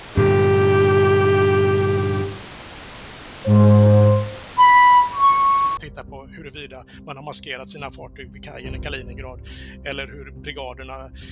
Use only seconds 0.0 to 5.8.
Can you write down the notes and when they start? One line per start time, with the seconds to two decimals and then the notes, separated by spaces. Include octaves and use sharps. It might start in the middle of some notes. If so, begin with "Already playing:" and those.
0.17 G2 A#2 D3 G4
3.46 G#2 C5
4.58 B5
5.13 C#6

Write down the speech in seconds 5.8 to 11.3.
titta på huruvida man har maskerat sina fartyg vid kajen i Kaliningrad eller hur brigaderna